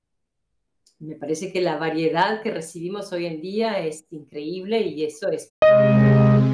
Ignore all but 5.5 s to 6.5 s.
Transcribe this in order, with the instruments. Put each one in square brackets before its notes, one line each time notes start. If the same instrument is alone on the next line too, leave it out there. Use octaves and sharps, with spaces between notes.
[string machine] C3 G#3 [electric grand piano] D#5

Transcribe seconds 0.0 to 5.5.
Me parece que la variedad que recibimos hoy en día es increíble y eso es